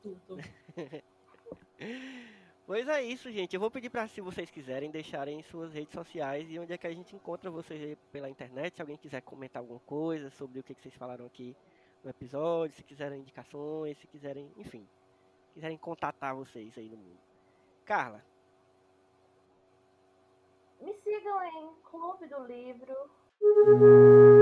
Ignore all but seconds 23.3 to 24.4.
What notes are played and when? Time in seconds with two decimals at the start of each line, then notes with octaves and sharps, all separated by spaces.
23.42 G#4
23.54 G#4
23.65 B2 G#4
23.79 G#4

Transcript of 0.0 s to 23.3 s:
tudo. Pois é isso, gente. Eu vou pedir para, se vocês quiserem, deixarem suas redes sociais e onde é que a gente encontra vocês pela internet. Se alguém quiser comentar alguma coisa sobre o que que vocês falaram aqui no episódio, se quiserem indicações, se quiserem, enfim, quiserem contatar vocês aí no mundo. Carla, Me sigam em Clube do Livro,